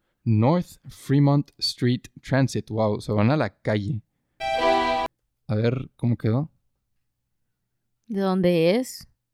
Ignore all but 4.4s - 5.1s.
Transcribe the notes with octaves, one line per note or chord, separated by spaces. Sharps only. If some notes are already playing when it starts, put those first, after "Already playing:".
Already playing: E5 G5
B3 E4 G4